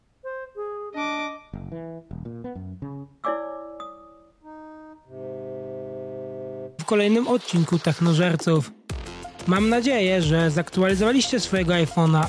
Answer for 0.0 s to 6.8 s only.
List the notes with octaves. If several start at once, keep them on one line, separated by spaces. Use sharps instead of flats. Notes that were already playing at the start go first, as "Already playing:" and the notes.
C5
G#4
D4 D#5 D6
F#1
E3
E1
A#2
B3
F#2
C#3
E4 C#5 D5 G#5 D6 E6
D#6
D#4
G#2 C3